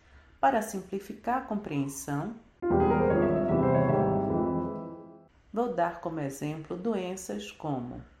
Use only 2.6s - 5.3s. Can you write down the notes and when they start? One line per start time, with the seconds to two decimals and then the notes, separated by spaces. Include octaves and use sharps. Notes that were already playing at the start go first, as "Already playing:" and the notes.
2.62 F4
2.70 E1 E2 E3 G3 G4
2.80 G#4
2.90 A#4
2.99 C5
3.10 G#1 G2 F3 C#5
3.22 E5
3.36 E5
3.48 E2 C3 E3 G3 E5
3.63 C5
3.74 C#5
3.88 G#1 G#2 G3 E5
4.28 F2 E3 G#3